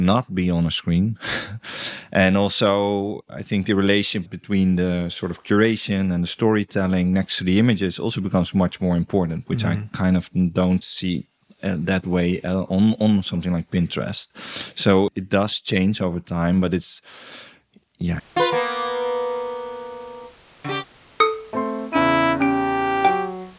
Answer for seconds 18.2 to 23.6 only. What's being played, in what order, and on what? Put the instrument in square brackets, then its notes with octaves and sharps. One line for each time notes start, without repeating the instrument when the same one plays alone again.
[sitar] F4 B4
A#3 B3
C#3 G4
[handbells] A4 D#6 C#7
[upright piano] A3 C4 C6
[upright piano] E2 C#3 D#7 [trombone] E4
[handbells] C#4 D7 [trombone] G4
[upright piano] F#3 [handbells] G5